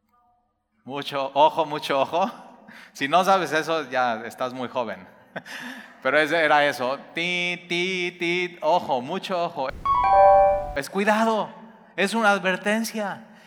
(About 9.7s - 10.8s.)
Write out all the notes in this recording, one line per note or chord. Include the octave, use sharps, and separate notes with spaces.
C#6
B5
G5
D5
F#5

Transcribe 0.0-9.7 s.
Mucho ojo, mucho ojo. Si no sabes eso, ya estás muy joven. Pero era eso. Ti, ti, ti, ojo, mucho ojo.